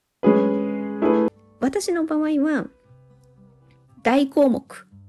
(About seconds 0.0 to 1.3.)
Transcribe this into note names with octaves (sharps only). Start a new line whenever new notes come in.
G#3 C#4 G#4 B4
A3 E4 G#4 B4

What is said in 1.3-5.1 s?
私の場合は、大項目、